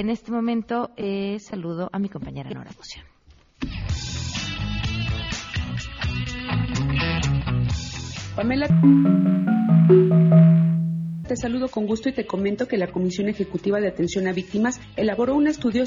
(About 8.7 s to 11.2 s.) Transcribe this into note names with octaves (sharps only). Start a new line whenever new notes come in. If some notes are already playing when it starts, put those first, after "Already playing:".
Already playing: E3
C#4
F#3
F#3
A3
E3
F#4
E3
E3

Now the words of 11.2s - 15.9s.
te saludo con gusto y te comento que la Comisión Ejecutiva de Atención a Víctimas elaboró un estudio